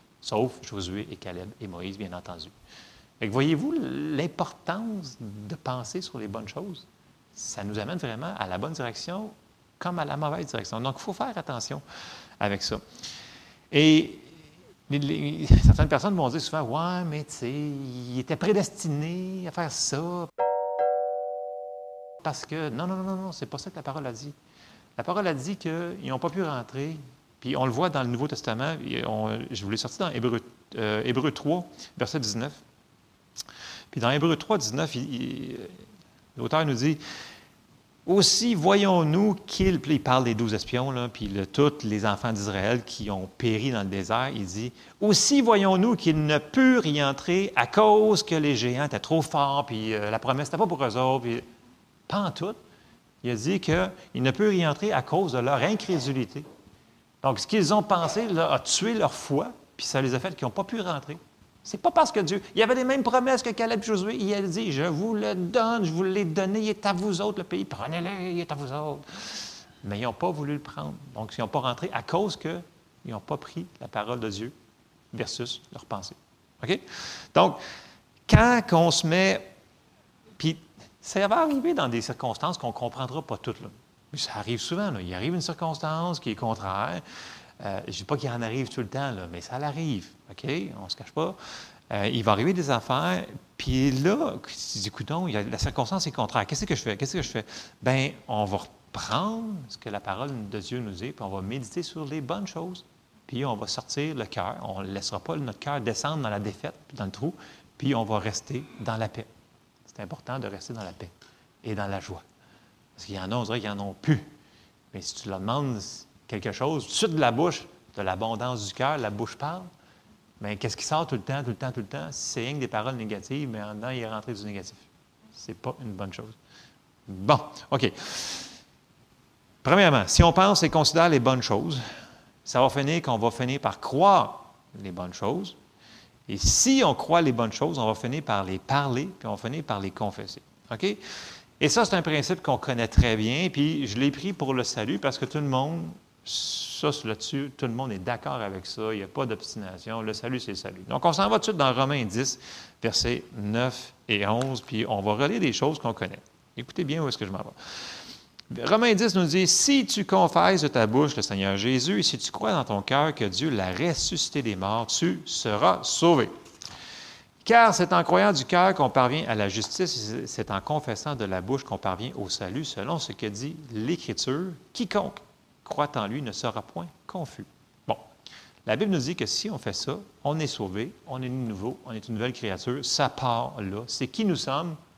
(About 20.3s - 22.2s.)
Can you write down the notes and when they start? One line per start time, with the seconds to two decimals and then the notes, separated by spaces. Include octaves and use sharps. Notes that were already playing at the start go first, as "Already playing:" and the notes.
20.38 B4 D5 F#5 A#5
20.79 B4 D5 F#5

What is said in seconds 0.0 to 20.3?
sauf Josué et Caleb et Moïse, bien entendu. Voyez-vous l'importance de penser sur les bonnes choses? Ça nous amène vraiment à la bonne direction comme à la mauvaise direction. Donc, il faut faire attention avec ça. Et certaines personnes vont dire souvent Ouais, mais tu sais, il était prédestiné à faire ça